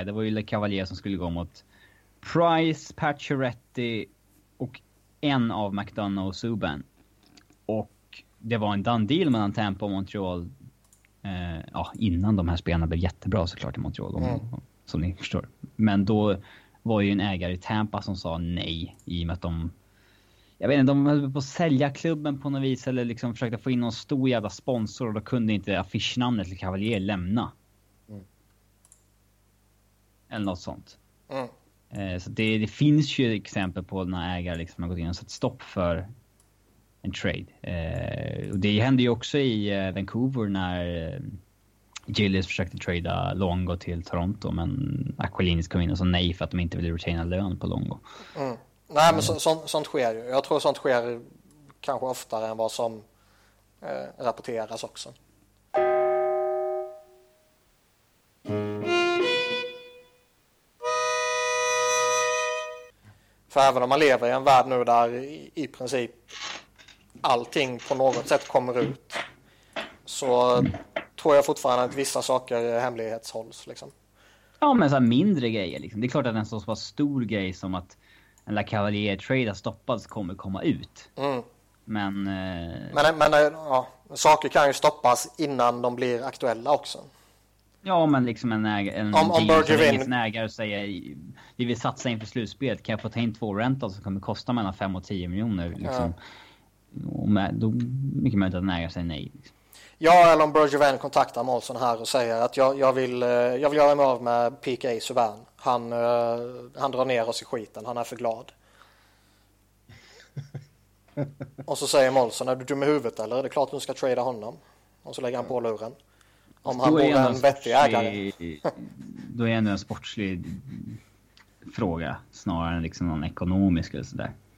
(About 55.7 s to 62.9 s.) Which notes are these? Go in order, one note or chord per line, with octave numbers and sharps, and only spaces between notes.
F#4 D#5 G5
G#2
F4
B4
B4 D#5